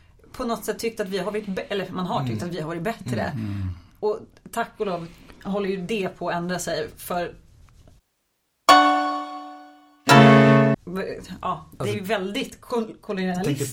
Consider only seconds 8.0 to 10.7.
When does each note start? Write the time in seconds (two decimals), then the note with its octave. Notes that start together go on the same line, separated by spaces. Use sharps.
8.69 D4 F#5 C#6
10.09 C#3 A3 A#3 E4 A4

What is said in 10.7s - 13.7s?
Ja, det är ju väldigt kol- Jag tänkte kolonialistiskt.